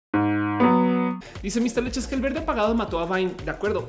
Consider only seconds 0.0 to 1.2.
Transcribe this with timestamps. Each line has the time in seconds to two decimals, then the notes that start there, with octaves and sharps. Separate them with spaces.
0.14 G#2
0.60 F#3 B3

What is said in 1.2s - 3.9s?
dice Mr. Leche es que el verde apagado mató a Vine. De acuerdo.